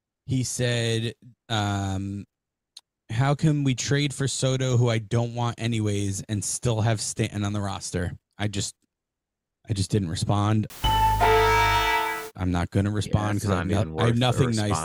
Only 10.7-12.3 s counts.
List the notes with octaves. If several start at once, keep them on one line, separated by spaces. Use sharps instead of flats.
G#1 A5 F#7
A#3 B3 E4 A4 F5 A#5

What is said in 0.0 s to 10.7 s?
He said, um, "How can we trade for Soto, who I don't want anyways, and still have Stanton on the roster?" I just, I just didn't respond.